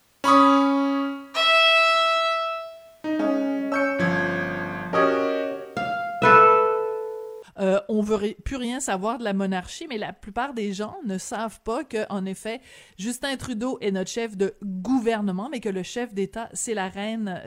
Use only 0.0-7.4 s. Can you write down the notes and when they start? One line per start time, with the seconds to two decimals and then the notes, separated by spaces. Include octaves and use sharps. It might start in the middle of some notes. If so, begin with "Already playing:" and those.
0.24 C#4 B5 C#6 D#6
1.35 E5
3.04 D#4
3.19 G#3 C#4
3.72 C#4 E6 G6 C#7
3.99 G1 F3 G#6
4.93 C#4 F#4 G4 A#4 D#5
5.77 F5
6.22 A4 B4 E5